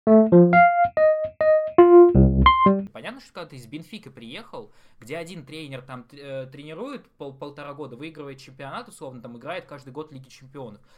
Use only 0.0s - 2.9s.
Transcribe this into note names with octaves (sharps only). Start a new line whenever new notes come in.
A3
F3
F5
D#5
D#5
F4
C2
C6
G3